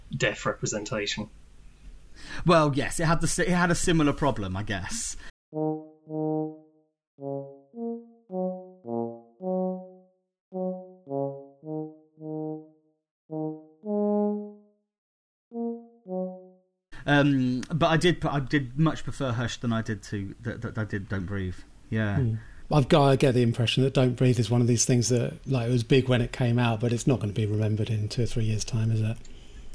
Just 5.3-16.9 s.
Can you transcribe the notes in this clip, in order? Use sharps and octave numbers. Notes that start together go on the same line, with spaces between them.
D#3
D#3
C#3
A#3
F#3
A#2
F#3
F#3
C#3
D#3
D#3
D#3
G#3
A#3
F#3